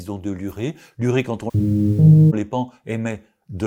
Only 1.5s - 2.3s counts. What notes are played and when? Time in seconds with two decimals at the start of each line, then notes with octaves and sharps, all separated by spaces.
1.54 G#2
1.98 D#3